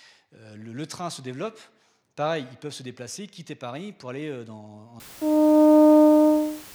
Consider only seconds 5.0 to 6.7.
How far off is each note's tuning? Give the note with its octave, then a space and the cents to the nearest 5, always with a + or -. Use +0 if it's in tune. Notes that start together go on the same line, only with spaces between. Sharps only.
D#4 -35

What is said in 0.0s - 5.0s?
le, train se développe, Pareil, ils peuvent se déplacer, quitter Paris pour aller euh, en